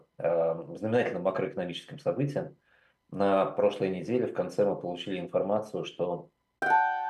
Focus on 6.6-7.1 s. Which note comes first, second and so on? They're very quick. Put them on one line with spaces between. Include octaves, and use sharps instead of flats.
G5 F#5 A5